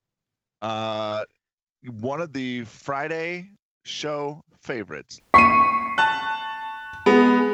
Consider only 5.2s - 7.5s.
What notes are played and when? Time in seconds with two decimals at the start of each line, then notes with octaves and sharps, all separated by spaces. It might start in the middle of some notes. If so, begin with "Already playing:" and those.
5.34 C#6 B6 C7 D#7
5.98 A5 F#6
7.06 G#3 B3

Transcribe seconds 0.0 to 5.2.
Uh, one of the Friday show favorites.